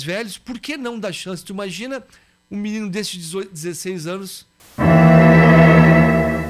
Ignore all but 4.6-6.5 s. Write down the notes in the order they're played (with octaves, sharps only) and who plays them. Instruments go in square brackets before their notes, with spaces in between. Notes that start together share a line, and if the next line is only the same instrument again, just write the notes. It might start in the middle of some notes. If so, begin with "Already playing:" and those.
[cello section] D#2 E3 E5